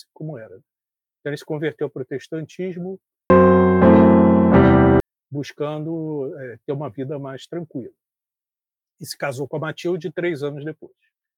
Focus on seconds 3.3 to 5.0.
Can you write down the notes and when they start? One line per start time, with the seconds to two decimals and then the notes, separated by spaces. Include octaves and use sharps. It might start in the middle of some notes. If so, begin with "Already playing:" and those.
Already playing: F#2 F#3 C4 C5 C6
3.81 F#2 E3 A3 C4
4.51 E2 C3 G3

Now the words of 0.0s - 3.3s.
como era. Então, ele se converteu ao protestantismo,